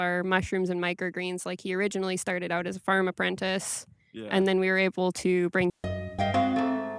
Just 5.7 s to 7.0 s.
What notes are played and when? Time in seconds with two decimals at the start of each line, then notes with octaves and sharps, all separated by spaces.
5.84 F#2 D#5
6.19 G2 D#5 F5 G5
6.34 G#3 C4 F#4 F5
6.56 G#2 A3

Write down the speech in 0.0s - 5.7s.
our mushrooms and microgreens, like he originally started out as a farm apprentice, yeah. and then we were able to bring